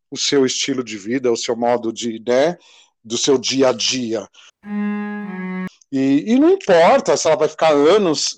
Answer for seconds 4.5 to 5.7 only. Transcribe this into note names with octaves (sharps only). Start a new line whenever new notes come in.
G#3
F#3